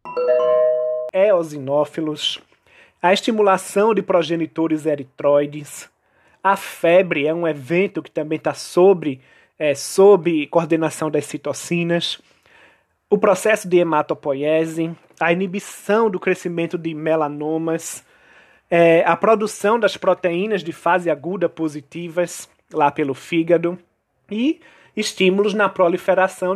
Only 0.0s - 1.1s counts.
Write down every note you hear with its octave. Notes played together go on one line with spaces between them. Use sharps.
B5
B4
D#5
C6